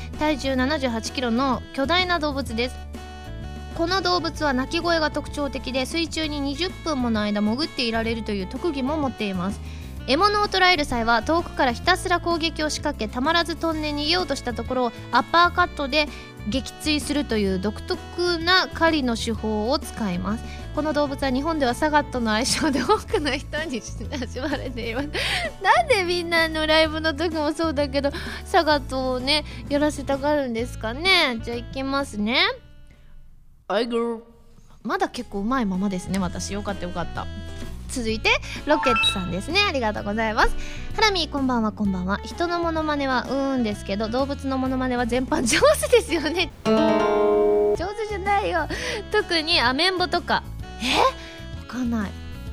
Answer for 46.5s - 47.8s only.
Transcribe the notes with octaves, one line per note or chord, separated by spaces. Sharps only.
A3
D#4
G#3
F4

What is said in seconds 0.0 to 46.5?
体重78キロの巨大な動物です。この動物は鳴き声が特徴的で水中に20分もの間潜っていられるという特技も持っています。獲物を捕らえる際は遠くからひたすら攻撃を仕掛けたまらずトンネ逃げようとしたところアッパーカットで撃墜するという独特な狩りの手法を使います。この動物は日本ではサガットの愛称で多くの人に親しまれています。なんでみんなのライブの時もそうだけどサガットをねやらせたがるんですかね。じゃあいきますね。まだ結構うまいままですね私。よかったよかった続いてロケッツさんですね。ありがとうございます。ハラミこんばんは。こんばんは。人のモノマネはうーんですけど動物のモノマネは全般上手ですよね。